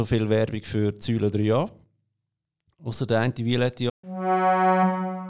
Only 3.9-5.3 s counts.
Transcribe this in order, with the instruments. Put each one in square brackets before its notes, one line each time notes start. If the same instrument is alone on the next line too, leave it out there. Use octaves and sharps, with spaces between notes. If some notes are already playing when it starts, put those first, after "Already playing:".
[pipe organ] F#3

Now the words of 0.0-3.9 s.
viel Werbung für Säule 3a. Außer der eine violette